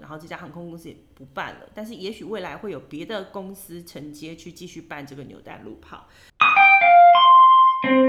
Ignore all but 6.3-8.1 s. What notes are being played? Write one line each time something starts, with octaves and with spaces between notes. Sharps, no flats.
D#6
G5
F5
C6
C4